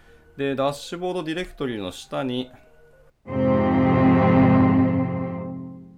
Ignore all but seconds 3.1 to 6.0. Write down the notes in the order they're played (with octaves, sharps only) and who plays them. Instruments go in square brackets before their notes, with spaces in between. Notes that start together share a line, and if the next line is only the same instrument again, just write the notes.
[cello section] F2 G#2 C3 C4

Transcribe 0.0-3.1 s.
で、ダッシュボードディレクトリの下に、